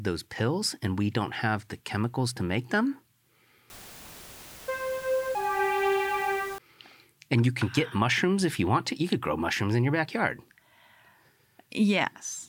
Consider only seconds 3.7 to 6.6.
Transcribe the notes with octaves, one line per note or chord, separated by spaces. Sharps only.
C5
G4 G#5